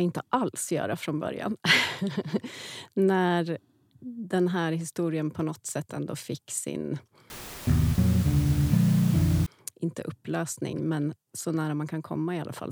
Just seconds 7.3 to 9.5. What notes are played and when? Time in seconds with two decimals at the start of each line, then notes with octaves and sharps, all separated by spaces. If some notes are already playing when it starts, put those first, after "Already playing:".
7.67 G1 D#2 B2
7.98 F2 A#2 F#3
8.24 E1 C#2 D3
8.73 A#2 D3 F3 G#3
9.14 A#1 F2 D3 E3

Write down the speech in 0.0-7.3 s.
inte alls göra från början. När den här historien på något sätt ändå fick sin